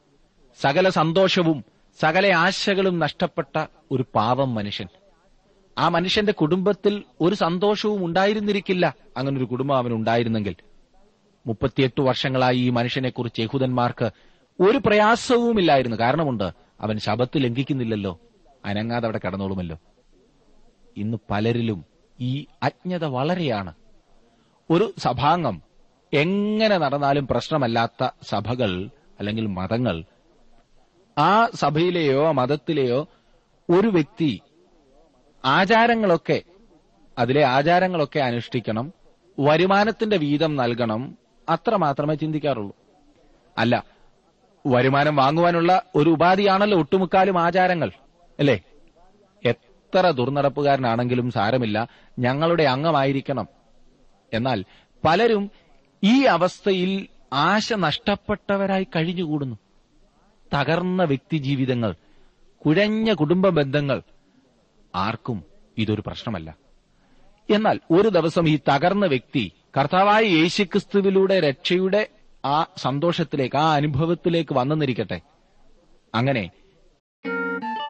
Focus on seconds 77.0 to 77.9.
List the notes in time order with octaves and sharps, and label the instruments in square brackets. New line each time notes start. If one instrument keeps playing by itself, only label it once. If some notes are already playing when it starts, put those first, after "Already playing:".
[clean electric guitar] F#2 C4 C#4 [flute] A#4
[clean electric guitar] A#3 [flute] A5
[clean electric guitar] A4 D5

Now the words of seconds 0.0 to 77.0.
സകല സന്തോഷവും സകല ആശകളും നഷ്ടപ്പെട്ട ഒരു പാവം മനുഷ്യൻ. ആ മനുഷ്യന്റെ കുടുംബത്തിൽ ഒരു സന്തോഷവും ഉണ്ടായിരുന്നിരിക്കില്ല. അങ്ങനൊരു കുടുംബം അവനുണ്ടായിരുന്നെങ്കിൽ മുപ്പത്തിയെട്ട് വർഷങ്ങളായി ഈ മനുഷ്യനെക്കുറിച്ച് യഹൂദന്മാർക്ക് ഒരു പ്രയാസവുമില്ലായിരുന്നു. കാരണമുണ്ട് അവൻ ശബത്ത് ലംഘിക്കുന്നില്ലല്ലോ. അനങ്ങാതെ അവിടെ കടന്നോളുമല്ലോ. ഇന്ന് പലരിലും ഈ അജ്ഞത വളരെയാണ്. ഒരു സഭാംഗം എങ്ങനെ നടന്നാലും പ്രശ്നമല്ലാത്ത സഭകൾ അല്ലെങ്കിൽ മതങ്ങൾ ആ സഭയിലെയോ മതത്തിലെയോ ഒരു വ്യക്തി ആചാരങ്ങളൊക്കെ അതിലെ ആചാരങ്ങളൊക്കെ അനുഷ്ഠിക്കണം വരുമാനത്തിന്റെ വീതം നൽകണം അത്ര മാത്രമേ ചിന്തിക്കാറുള്ളൂ. അല്ല വരുമാനം വാങ്ങുവാനുള്ള ഒരു ഉപാധിയാണല്ലോ ഒട്ടുമുക്കാലും ആചാരങ്ങൾ അല്ലേ? എത്ര ദുർനടപ്പുകാരനാണെങ്കിലും സാരമില്ല. ഞങ്ങളുടെ അംഗമായിരിക്കണം. എന്നാൽ പലരും ഈ അവസ്ഥയിൽ ആശ നഷ്ടപ്പെട്ടവരായി കഴിഞ്ഞുകൂടുന്നു. തകർന്ന വ്യക്തി ജീവിതങ്ങൾ കുഴഞ്ഞ കുടുംബ ബന്ധങ്ങൾ. ആർക്കും ഇതൊരു പ്രശ്നമല്ല. എന്നാൽ ഒരു ദിവസം ഈ തകർന്ന വ്യക്തി കർത്താവായ യേശുക്രിസ്തുവിലൂടെ രക്ഷയുടെ ആ സന്തോഷത്തിലേക്ക് ആ അനുഭവത്തിലേക്ക് വന്നെന്നിരിക്കട്ടെ. അങ്ങനെ